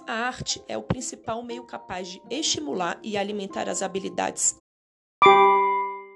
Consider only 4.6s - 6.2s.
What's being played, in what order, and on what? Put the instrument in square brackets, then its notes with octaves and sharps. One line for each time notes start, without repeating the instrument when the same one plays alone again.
[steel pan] G4 D6 [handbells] B5 C7